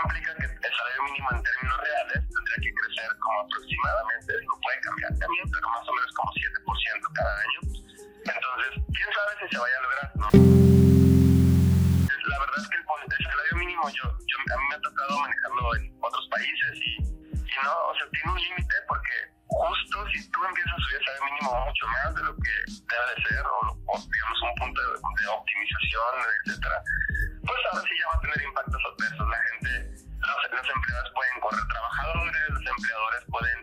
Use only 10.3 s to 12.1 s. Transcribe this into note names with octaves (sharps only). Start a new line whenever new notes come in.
F2 C3 G3